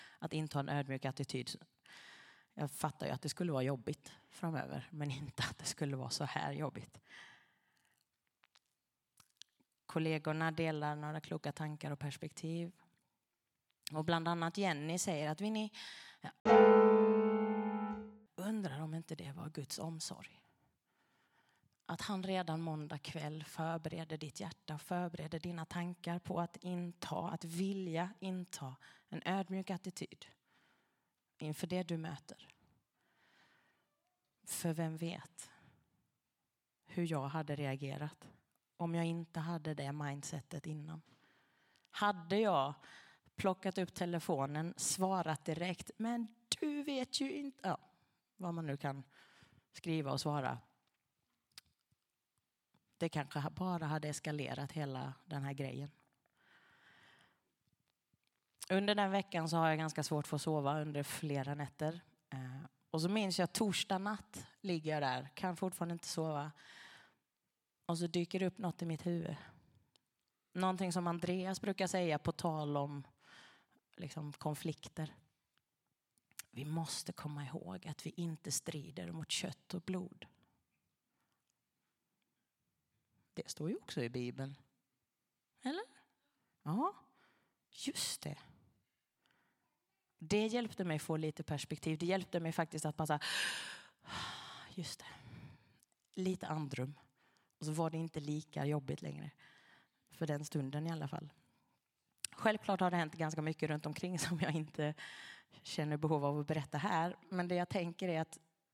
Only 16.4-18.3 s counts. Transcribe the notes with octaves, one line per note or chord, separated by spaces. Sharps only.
G#3 A3 A4 B4 F5 G5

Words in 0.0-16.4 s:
att inta en ödmjuk attityd. Jag fattar ju att det skulle vara jobbigt framöver men inte att det skulle vara så här jobbigt. Kollegorna delar några kloka tankar och perspektiv. Och bland annat Jenny säger att ni, jag